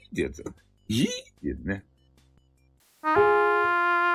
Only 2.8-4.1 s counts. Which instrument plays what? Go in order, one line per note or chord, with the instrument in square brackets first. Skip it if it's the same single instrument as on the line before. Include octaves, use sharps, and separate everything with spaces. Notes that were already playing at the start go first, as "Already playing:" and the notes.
[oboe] D#4
[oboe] F4 [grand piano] G#4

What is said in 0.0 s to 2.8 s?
てやつ。えー、ってやつね。